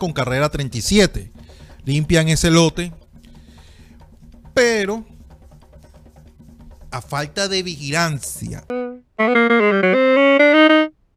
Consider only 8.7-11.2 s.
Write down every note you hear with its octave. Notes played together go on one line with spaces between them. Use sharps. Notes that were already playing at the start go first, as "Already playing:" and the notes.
Already playing: B3
A3
B3
A#3
A#3
G#3
G3
F#3
C4
C#4
D4
D#4
D#4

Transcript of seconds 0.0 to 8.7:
con carrera 37. Limpian ese lote. Pero a falta de vigilancia,